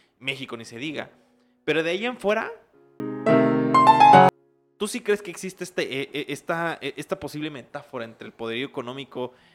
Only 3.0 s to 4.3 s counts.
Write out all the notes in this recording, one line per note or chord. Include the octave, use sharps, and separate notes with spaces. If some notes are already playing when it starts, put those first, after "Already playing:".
Already playing: C3 G#3 D#4
C3 D#3 A3 E5
C6
A5
G#5
C#3 F#3 F#5